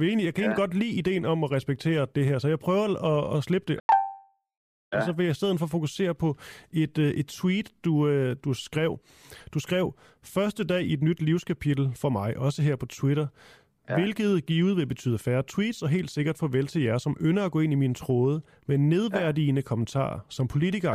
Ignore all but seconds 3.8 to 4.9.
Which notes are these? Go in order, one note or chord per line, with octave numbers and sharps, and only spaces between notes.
G5 A5